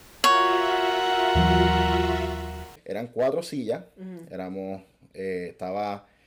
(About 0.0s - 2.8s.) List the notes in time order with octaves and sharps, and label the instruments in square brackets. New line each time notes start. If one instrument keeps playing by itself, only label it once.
[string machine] F4 F#4 E5 [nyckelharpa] A#4 F#5 [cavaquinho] C#5
[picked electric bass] D#2 E3 F#3